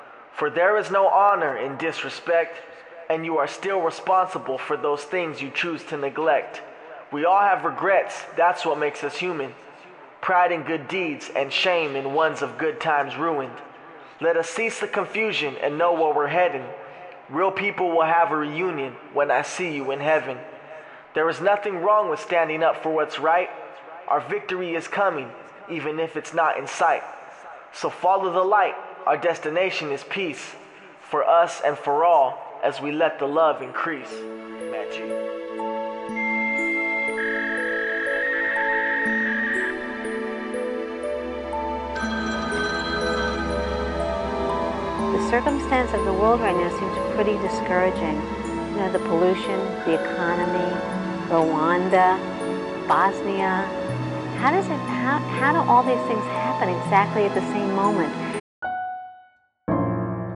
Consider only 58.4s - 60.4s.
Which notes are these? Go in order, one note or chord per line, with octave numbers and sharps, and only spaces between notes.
F#5 F#6
A#1 F#2 C#4 E4 F4 C6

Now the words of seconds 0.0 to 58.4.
For there is no honor in disrespect, and you are still responsible for those things you choose to neglect. We all have regrets, that's what makes us human. Pride in good deeds and shame in ones of good times ruined. Let us cease the confusion and know where we're heading. Real people will have a reunion when I see you in heaven. There is nothing wrong with standing up for what's right. Our victory is coming, even if it's not in sight. So follow the light. Our destination is peace for us and for all as we let the love increase. Magic. Circumstance of the world right now seems pretty discouraging. You know, the pollution, the economy, Rwanda, Bosnia. How does it, how, how do all these things happen exactly at the same moment?